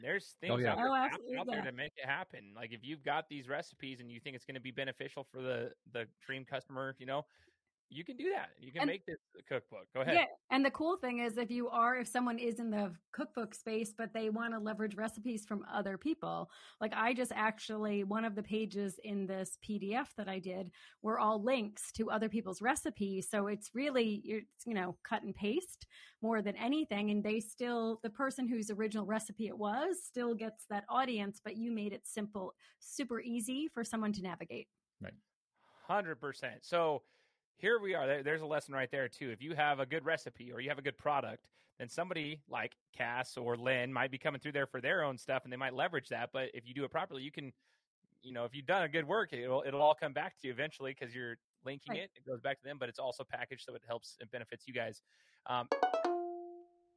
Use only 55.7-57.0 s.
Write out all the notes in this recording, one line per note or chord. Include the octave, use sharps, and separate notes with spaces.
C#5
F#5
E5
F4